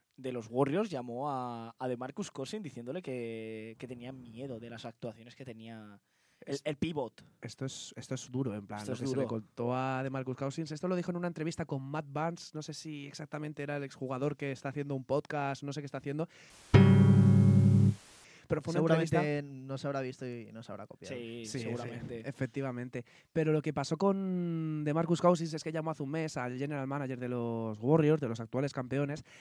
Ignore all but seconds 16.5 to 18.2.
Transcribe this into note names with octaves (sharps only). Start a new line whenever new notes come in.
G#2 C#3 F#3 G3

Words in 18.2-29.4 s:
pero fue una entrevista... Seguramente nos habrá visto y nos habrá copiado. Sí, Sí, seguramente. sí, efectivamente. Pero lo que pasó con DeMarcus Cousins es que llamó hace un mes al general manager de los Warriors, de los actuales campeones,